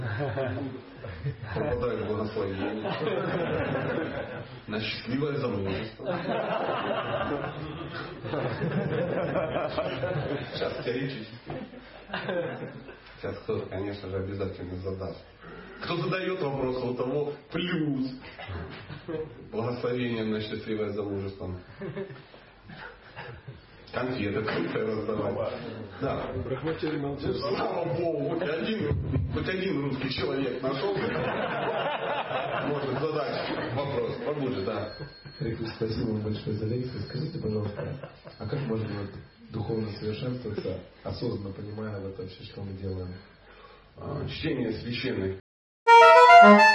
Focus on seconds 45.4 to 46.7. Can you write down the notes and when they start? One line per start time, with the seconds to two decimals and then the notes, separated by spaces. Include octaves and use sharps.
45.88 A#4
46.01 E5
46.15 B4
46.29 F5
46.42 G#3
46.58 A5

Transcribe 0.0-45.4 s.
Попадает благословение. На счастливое замужество. Сейчас теоретически. Сейчас кто-то, конечно же, обязательно задаст. Кто задает вопросы, у того плюс. Благословение на счастливое замужество конфеты какие раздавать. Да. Брахмачари молчат. Слава Богу, хоть один, хоть один русский человек нашел, может задать вопрос. Побудет, да. Спасибо вам большое за лекцию. Скажите, пожалуйста, а как можно духовно совершенствоваться, осознанно понимая вот вообще, что мы делаем? А, чтение священных